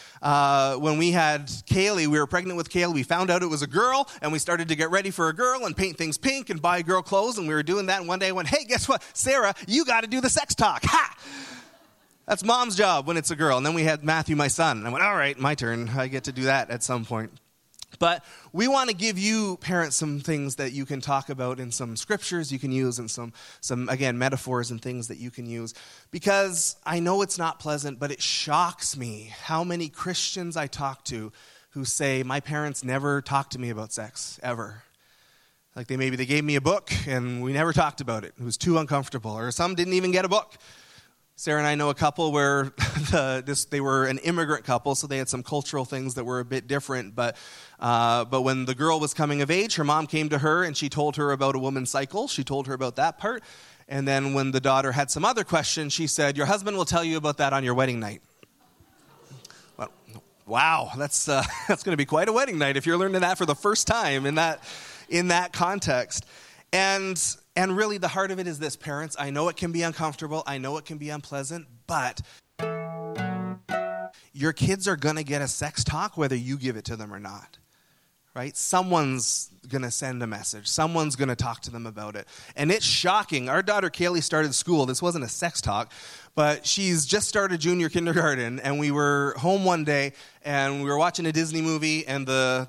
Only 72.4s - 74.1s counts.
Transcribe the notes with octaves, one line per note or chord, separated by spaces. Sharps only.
E3 A4
A#2 F#3
F#3 F#4 E5